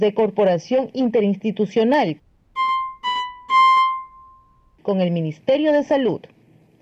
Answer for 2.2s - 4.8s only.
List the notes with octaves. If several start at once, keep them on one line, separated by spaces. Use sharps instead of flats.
C6
B5
C6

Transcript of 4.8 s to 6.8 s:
con el Ministerio de Salud.